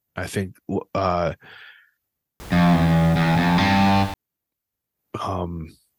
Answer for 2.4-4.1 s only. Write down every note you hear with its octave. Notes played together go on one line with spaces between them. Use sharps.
F2
E2
E2
F2
G2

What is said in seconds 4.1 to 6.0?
um